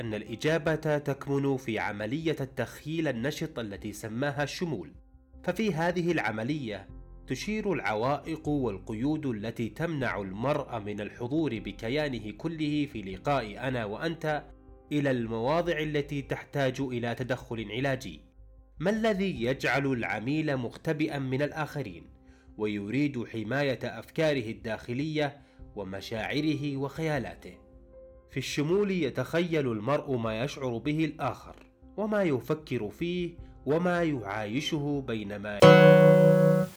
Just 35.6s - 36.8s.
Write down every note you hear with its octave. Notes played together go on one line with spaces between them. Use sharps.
D#3 F#3 B4 C#5